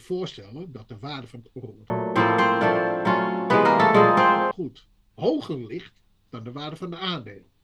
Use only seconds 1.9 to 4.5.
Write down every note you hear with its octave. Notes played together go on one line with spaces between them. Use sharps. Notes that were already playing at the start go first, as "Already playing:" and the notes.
Already playing: A#2 F#3 A3
A2 F3 A#3 C4 C5
C4 C5
F3 A3 D4 F4
F#3 A3 C#4 F4
C3 E3 G#3 B3 B4
A#3 A#4
A3 A4
A#2 F3 G#3 A#3 G#4
C4 C5